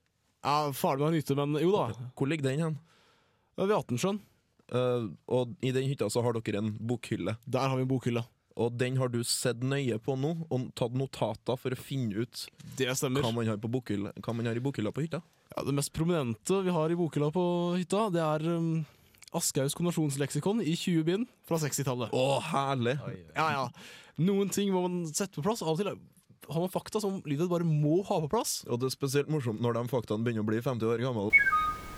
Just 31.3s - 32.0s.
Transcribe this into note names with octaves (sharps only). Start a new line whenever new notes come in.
C#7
G#6
G6
D#6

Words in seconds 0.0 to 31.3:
Ja, Faren min har hytte, men jo da. Hvor ligger den hen? Ved Atensjøen. Uh, og i den hytta så har dere en bokhylle. Der har vi en bokhylle. Og den har du sett nøye på nå, og tatt notater for å finne ut Det stemmer. hva man hva man har i bokhylla på hytta. Ja, det mest prominente vi har i bokhylla på hytta, det er um, Aschehougs kombinasjonsleksikon i 20 bind fra 60-tallet. Å, herlig! Ja, ja. Noen ting må man sette på plass. Av og til har man fakta som livet bare må ha på plass. Og det er spesielt morsomt når de faktaene begynner å bli 50 år gamle.